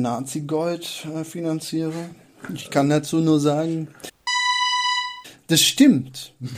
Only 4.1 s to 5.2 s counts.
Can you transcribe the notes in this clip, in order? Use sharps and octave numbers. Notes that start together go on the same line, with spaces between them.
B5